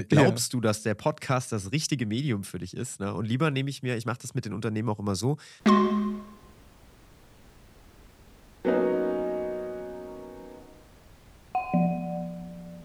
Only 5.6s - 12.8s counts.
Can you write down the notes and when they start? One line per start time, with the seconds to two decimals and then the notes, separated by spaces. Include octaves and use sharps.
5.66 G#3 F#4 C6
8.65 F#3 A#3 B3 C#4 D#4
11.55 F#5
11.74 F3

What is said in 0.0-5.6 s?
Glaubst ja. du, dass der Podcast das richtige Medium für dich ist? Ne? Und lieber nehme ich mir, ich mache das mit den Unternehmen auch immer so,